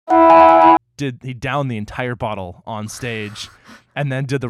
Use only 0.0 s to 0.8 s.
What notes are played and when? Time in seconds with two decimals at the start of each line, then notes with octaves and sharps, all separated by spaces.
0.10 E4 F#5
0.30 G#5
0.40 F#5
0.49 G#5
0.62 G#5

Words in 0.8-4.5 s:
did he downed the entire bottle on stage and then did the